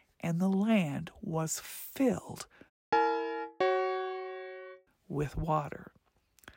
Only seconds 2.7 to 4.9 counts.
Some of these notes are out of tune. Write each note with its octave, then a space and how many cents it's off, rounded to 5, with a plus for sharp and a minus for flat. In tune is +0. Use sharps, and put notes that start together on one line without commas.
E4 +0 A#4 -20 G#5 +35
F#4 +20 C#5 -20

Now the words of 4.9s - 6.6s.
with water.